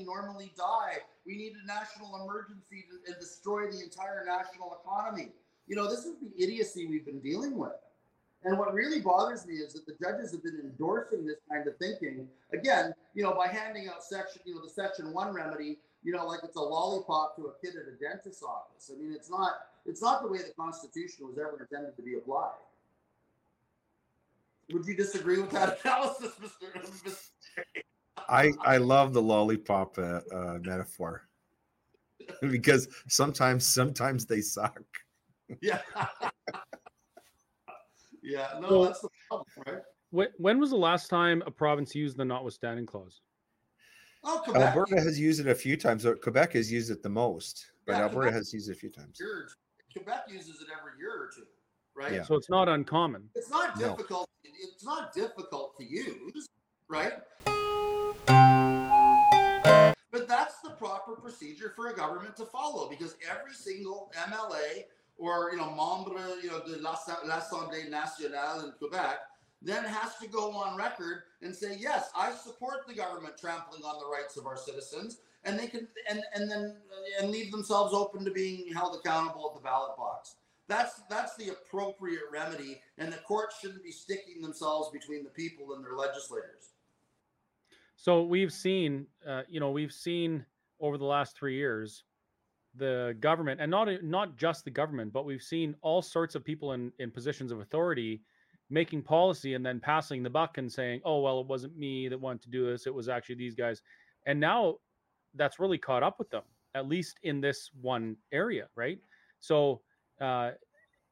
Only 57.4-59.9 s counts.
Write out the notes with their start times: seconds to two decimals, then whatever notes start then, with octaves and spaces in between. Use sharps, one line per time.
57.46 G#4
58.28 C3 G4
58.90 G#5
59.32 G4
59.65 D#3 A3 C5 D#5